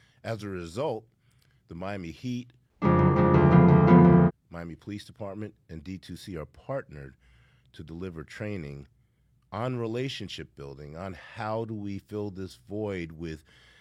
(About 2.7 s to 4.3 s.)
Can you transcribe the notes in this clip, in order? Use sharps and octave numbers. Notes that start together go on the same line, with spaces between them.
F2 C#3 G#3 D4
F#1
F2 C#3 G#3 D4
D2
C#3 F3 B3 F4
D2
C#3 F3 B3 F4
D2